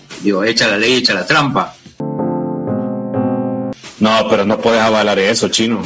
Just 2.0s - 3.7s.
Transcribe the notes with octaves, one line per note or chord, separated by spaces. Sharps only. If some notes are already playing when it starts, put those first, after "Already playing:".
Already playing: D3 F3 A3 C4
D3 F3 A3 C4
B2 G#3 C4
B2 G#3 C4